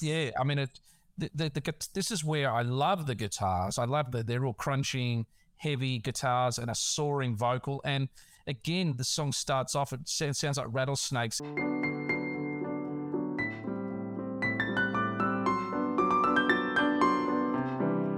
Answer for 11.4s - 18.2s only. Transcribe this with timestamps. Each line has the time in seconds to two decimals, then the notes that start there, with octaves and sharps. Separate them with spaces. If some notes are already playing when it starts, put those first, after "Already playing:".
Already playing: D3
11.57 F#3 B3 D4 C7
11.83 D3 C7
12.09 F#3 B3 D4 C7
12.35 D3
12.61 F#3 B3 D4
12.87 D3
13.13 F#3 B3 D4
13.39 A2 B6
13.64 G3 C4
13.91 A2
14.16 G3 C4
14.42 A2 B6
14.60 A6
14.68 G3 C4
14.77 F#6
14.94 A2 D6
15.20 G3 C4 E6
15.46 F#3 C6
15.73 B3 D4
15.98 F#3 D6
16.11 D6
16.24 B3 D4 E6
16.36 G6
16.49 F#3 A6
16.76 B3 D4 G6
17.01 F#3 C6
17.28 B3 D4
17.54 C3
17.79 E3 G3 D4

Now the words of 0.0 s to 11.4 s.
yeah. I mean, it, the, the, the this is where I love the guitars. I love that they're all crunching, heavy guitars and a soaring vocal. And again, the song starts off. It sounds, like rattlesnakes